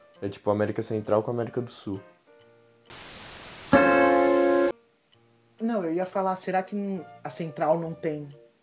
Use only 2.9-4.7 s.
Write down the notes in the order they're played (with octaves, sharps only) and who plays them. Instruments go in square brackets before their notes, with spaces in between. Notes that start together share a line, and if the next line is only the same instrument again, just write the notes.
[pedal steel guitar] C#4 F4 A4 C5